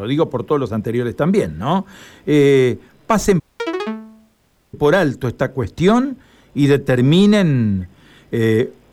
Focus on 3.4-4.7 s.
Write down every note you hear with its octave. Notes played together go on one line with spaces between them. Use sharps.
A#4
E4
F#4
G#4
A3